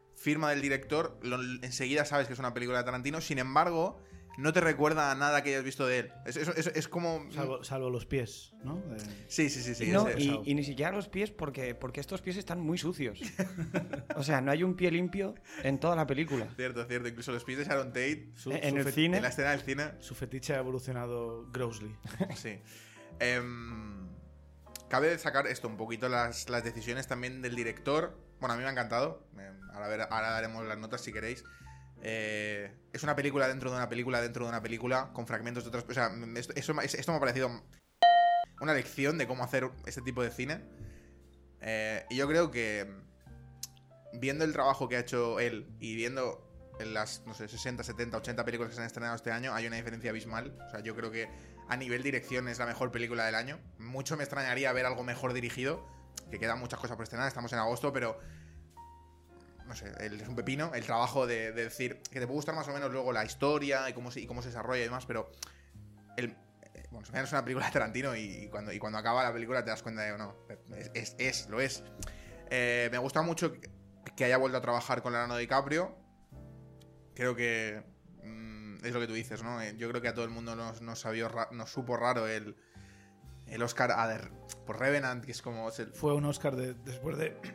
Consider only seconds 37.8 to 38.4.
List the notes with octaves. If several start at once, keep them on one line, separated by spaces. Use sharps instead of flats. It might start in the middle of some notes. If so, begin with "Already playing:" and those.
F5